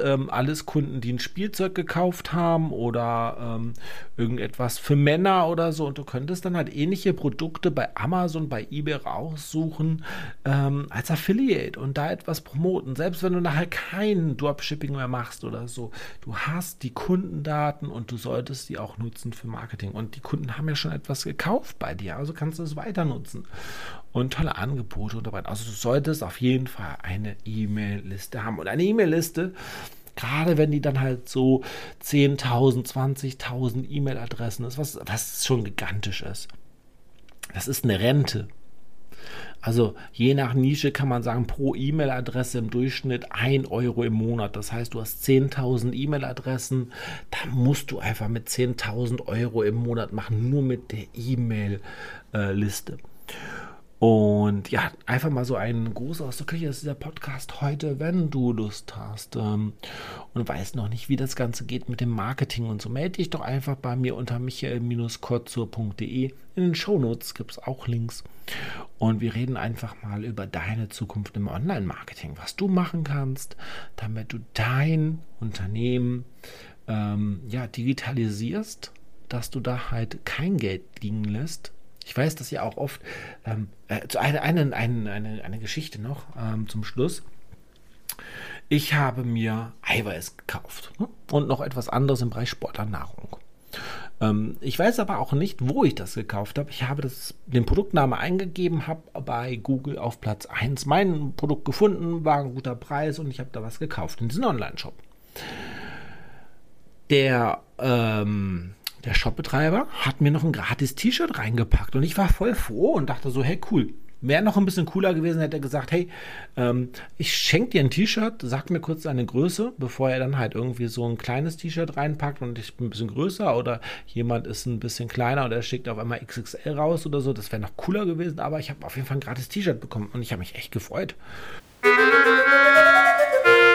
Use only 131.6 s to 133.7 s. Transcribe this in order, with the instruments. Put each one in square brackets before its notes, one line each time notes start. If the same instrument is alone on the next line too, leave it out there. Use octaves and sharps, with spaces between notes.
[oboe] B3 [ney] G#4
[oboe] C4 [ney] A4
[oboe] C#4 [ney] A#4
[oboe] C4 [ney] A#4
[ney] C5
[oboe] C#4
[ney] C#5
D5
D#5
E5
F#5
F5
D5
C5
[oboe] F4 [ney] A#4